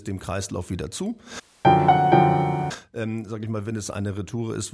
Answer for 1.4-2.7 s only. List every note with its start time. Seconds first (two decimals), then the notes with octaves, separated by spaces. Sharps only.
1.65 F#2 D3 F3 G5
1.88 F#5
2.12 F#2 D3 F3 G5